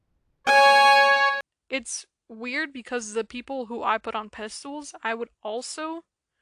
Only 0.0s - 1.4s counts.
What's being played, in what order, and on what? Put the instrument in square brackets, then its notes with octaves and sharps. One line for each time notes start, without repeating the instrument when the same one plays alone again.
[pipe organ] C#5 [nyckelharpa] G#5